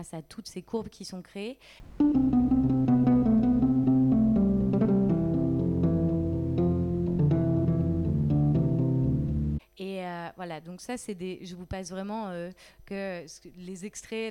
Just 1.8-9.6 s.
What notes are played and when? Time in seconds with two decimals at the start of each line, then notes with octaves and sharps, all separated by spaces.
2.00 D4
2.14 C2 C4
2.33 B3
2.39 C2
2.51 C4
2.63 C3
2.69 C4
2.88 C3 B3
3.07 B3
3.12 C2
3.26 A3
3.38 C2
3.43 B3
3.62 C3 C4
3.86 C3 C4
4.11 C2 A3
4.36 C2 G3
4.60 C3
4.73 G3
4.81 A3
4.85 C3 G3
5.09 F1 E3
5.34 C3
5.59 F2
5.83 F1 E3
6.09 F1
6.33 C3
6.58 F2 F3
6.82 F1
7.06 F1
7.19 D3
7.31 C3 E3
7.56 F2
7.68 E3
7.80 F1
8.05 D2
8.30 D2 D3
8.54 C3 E3
8.79 C3
9.04 D2
9.28 D2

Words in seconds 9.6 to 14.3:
Et euh, voilà, donc ça, c'est des. Je vous passe vraiment euh, que les extraits.